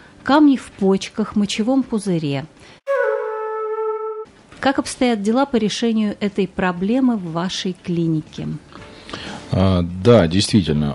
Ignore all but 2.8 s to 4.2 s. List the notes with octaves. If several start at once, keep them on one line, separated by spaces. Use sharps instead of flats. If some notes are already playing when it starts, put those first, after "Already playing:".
C#5
B4
A4